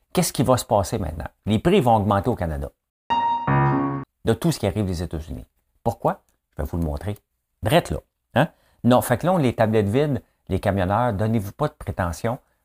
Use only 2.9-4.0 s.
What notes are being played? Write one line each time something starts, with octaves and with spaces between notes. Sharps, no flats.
A#5
C#2
C#3